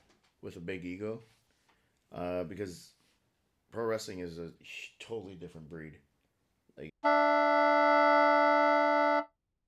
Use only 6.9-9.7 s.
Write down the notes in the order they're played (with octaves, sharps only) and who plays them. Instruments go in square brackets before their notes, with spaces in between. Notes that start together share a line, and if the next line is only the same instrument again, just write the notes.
[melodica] D4 E5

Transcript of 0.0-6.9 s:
with a big ego, uh, because pro wrestling is a totally different breed. Like